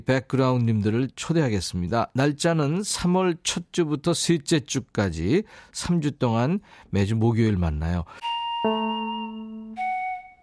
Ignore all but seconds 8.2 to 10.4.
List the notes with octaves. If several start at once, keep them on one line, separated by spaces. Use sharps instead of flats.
A#5
A3
F#5